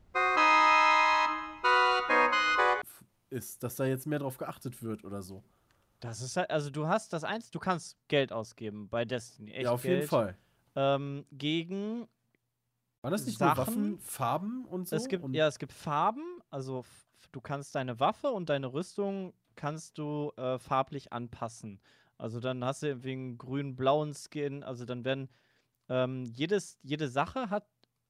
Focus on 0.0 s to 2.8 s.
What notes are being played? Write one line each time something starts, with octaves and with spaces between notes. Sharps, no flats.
F#4 C5 D#6
D#4 G#5 B5 C6 D#6 E6
F#4 B4 F#5 B5 D#6 F6
B3 D#4 C5 C#5 D#5 G#5
C6 D#6 F#6
F#4 G#4 B4 D5 F#5